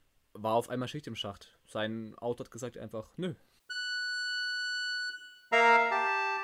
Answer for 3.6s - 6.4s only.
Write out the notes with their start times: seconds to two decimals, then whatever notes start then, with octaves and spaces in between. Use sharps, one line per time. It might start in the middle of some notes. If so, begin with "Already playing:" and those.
3.70 F#6
5.52 A#3 A#4 E5 F5 A#5
5.91 G4 A5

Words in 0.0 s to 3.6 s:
war auf einmal Schicht im Schacht. Sein Auto hat gesagt einfach, nö,